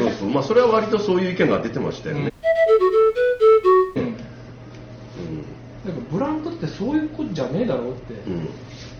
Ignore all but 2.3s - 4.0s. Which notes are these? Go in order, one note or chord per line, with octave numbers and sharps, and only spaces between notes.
E5
E5
A4
F#4
A4
B4
A4
F#4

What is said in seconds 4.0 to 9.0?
うん。なん。かブランドってそういうことじゃねえだろうって、うん。うん